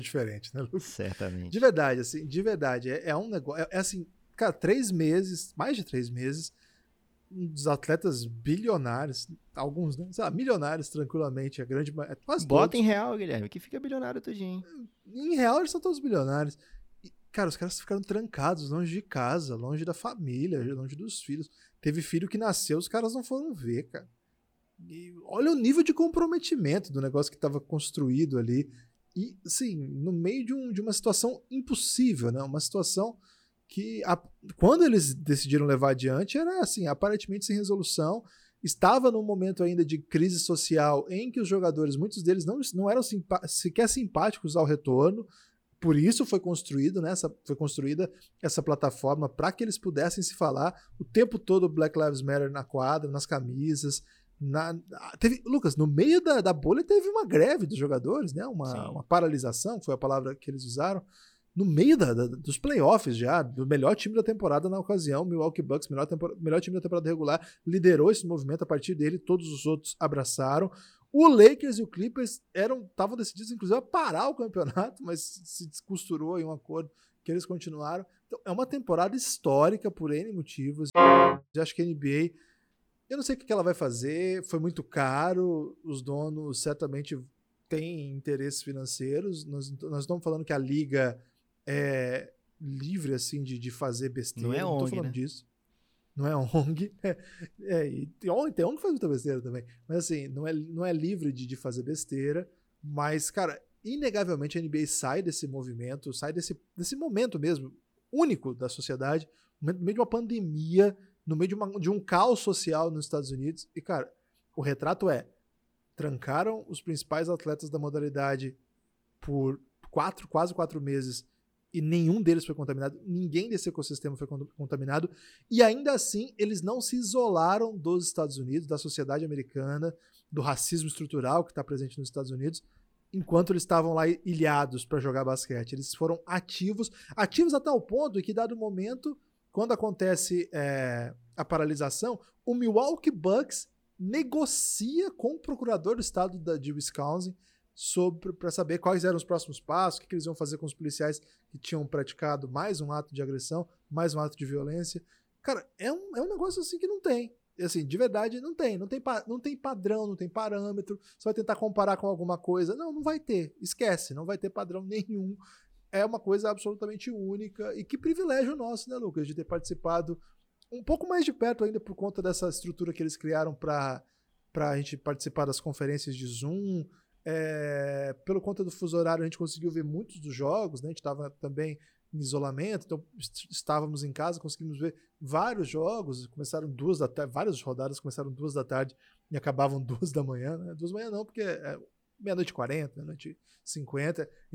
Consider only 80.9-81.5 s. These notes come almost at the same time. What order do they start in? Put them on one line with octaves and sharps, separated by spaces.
F3 F#2 C#3